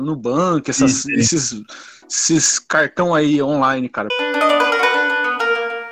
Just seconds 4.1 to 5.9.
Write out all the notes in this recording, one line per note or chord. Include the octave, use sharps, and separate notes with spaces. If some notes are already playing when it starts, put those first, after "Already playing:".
Already playing: B4
D4
D4
D#5
B3 D5
D4 B4
A#4
F#4 B4
D4
D4
B3
A#3 A#4
A#3
A#3